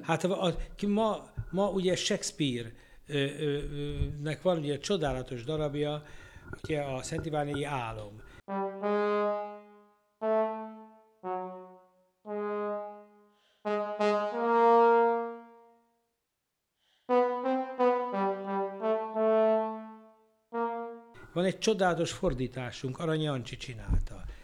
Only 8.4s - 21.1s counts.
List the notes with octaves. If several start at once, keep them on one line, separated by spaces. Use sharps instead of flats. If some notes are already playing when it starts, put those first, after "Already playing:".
G3
G#3
A3
F#3
G#3
G#3
G#3
A#3
B3
C4
B3
G3
G3
A3
A3
A#3